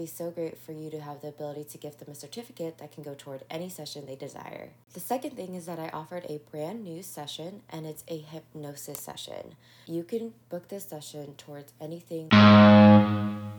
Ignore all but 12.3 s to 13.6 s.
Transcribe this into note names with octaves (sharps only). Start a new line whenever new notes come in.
G#2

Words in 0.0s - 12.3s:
be so great for you to have the ability to gift them a certificate that can go toward any session they desire. The second thing is that I offered a brand new session and it's a hypnosis session. You can book this session towards anything